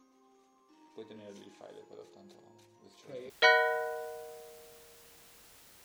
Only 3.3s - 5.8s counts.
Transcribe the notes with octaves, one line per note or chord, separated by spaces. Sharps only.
A#4 D#5 F#5 B5 F#6 A#6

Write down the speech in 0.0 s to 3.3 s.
Puoi tenere il file poi dopo tanto. questo ce